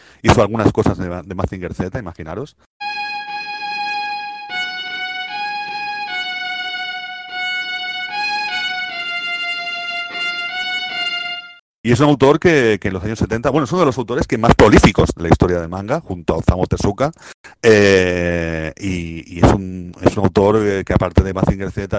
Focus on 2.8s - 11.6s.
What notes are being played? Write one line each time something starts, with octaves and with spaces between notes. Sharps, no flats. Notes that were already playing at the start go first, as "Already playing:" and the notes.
Already playing: G#5
G#5
F#5
F#5
G#5
G#5
F#5
F#5
G#5
F#5
F5
F5
F#5
F5